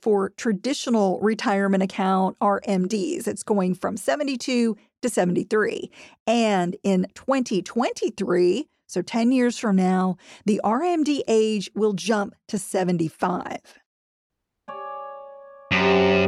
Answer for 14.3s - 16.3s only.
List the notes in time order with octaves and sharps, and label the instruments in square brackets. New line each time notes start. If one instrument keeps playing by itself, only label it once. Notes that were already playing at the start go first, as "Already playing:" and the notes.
[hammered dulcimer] C#5 D5 G#5
[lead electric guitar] F#2 [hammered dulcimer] C3 D4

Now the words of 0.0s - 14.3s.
for traditional retirement account RMDs. It's going from 72 to 73. And in 2023, so 10 years from now, the RMD age will jump to 75.